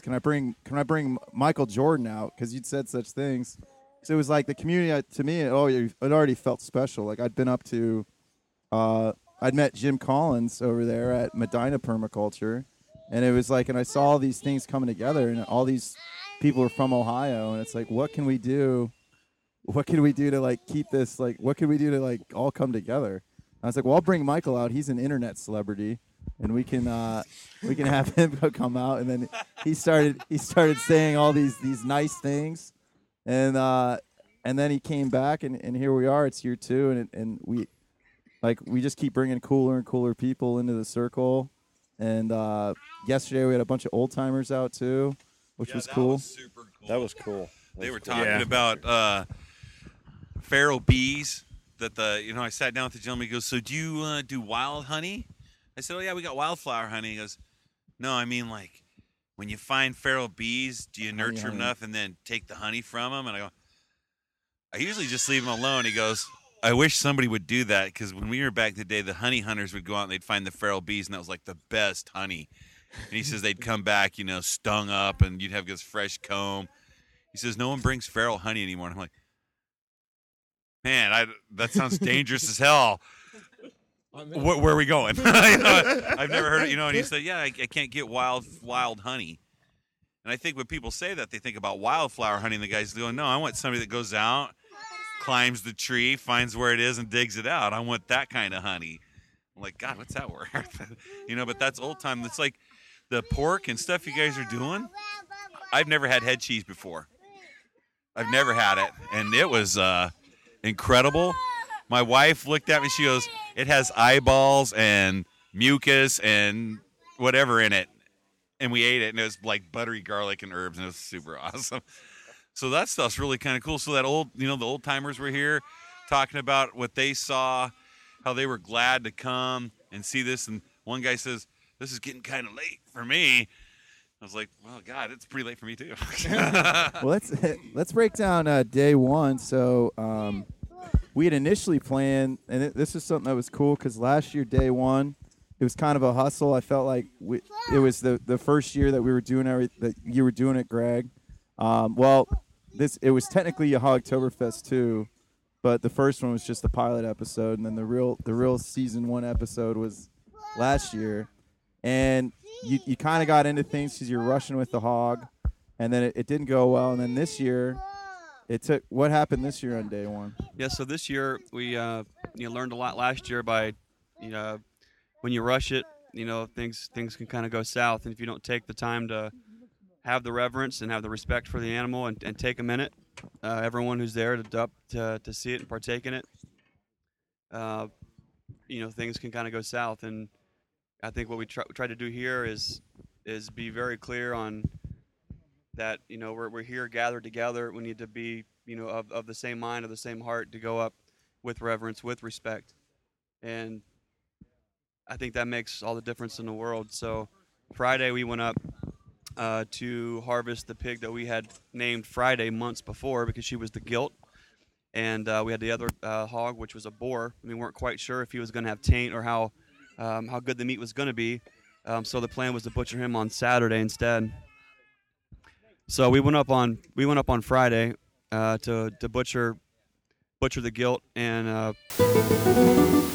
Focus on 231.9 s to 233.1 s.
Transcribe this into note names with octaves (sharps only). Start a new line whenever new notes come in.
A2 B4
A2 A4
A2 A4
E2 F#4
B3
F#3
B3
E2 D4
D4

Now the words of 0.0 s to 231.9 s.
Can I bring Can I bring Michael Jordan out? Because you'd said such things. So it was like the community uh, to me. Already, it already felt special. Like I'd been up to uh, I'd met Jim Collins over there at Medina Permaculture, and it was like, and I saw all these things coming together, and all these people are from Ohio, and it's like, what can we do? What can we do to like keep this like? What can we do to like all come together? I was like, well, I'll bring Michael out. He's an internet celebrity, and we can uh, we can have him come out. And then he started he started saying all these these nice things, and uh, and then he came back, and, and here we are. It's year two, and and we like we just keep bringing cooler and cooler people into the circle. And uh, yesterday we had a bunch of old timers out too, which was cool. super cool. That was cool. That They was were cool. talking Yeah. about uh, feral bees. That the you know I sat down with the gentleman. He goes, "So do you uh, do wild honey?" I said, "Oh yeah, we got wildflower honey." He goes, "No, I mean like when you find feral bees, do you nurture them honey. enough and then take the honey from them?" And I go, "I usually just leave them alone." He goes. I wish somebody would do that because when we were back in the day, the honey hunters would go out and they'd find the feral bees, and that was like the best honey. And he says they'd come back, you know, stung up, and you'd have this fresh comb. He says no one brings feral honey anymore. And I'm like, man, I, that sounds dangerous as hell. Where, where are we going? I've never heard it. You know, and he said, yeah, I, I can't get wild wild honey. And I think when people say that, they think about wildflower honey. And the guy's going, no, I want somebody that goes out, climbs the tree, finds where it is, and digs it out. I want that kind of honey. I'm like, God, what's that worth? you know, but that's old time. It's like the pork and stuff you guys are doing. I've never had head cheese before. I've never had it, and it was uh, incredible. My wife looked at me. She goes, "It has eyeballs and mucus and whatever in it," and we ate it, and it was like buttery garlic and herbs, and it was super awesome. So that stuff's really kind of cool. So that old, you know, the old timers were here talking about what they saw, how they were glad to come and see this. And one guy says, "This is getting kind of late for me." I was like, "Well, God, it's pretty late for me too." well, let's let's break down uh, day one. So um, we had initially planned, and it, this is something that was cool because last year, day one, it was kind of a hustle. I felt like we, it was the the first year that we were doing every that you were doing it, Greg. Um, well, this it was technically a Hogtoberfest too, but the first one was just the pilot episode, and then the real the real season one episode was last year, and you you kind of got into things because you're rushing with the hog, and then it, it didn't go well, and then this year, it took. What happened this year on day one? Yeah, so this year we uh, you know, learned a lot last year by you know when you rush it, you know things things can kind of go south, and if you don't take the time to have the reverence and have the respect for the animal and, and take a minute, uh, everyone who's there to, to to see it and partake in it, uh, you know things can kind of go south. And I think what we try, try to do here is is be very clear on that. You know, we're we're here gathered together. We need to be you know of, of the same mind, of the same heart, to go up with reverence, with respect, and I think that makes all the difference in the world. So Friday we went up uh, to harvest the pig that we had named Friday months before because she was the gilt. And uh, we had the other uh, hog, which was a boar. We weren't quite sure if he was going to have taint or how um, how good the meat was going to be. Um, so the plan was to butcher him on Saturday instead. So we went up on we went up on Friday uh, to to butcher butcher the gilt, and uh,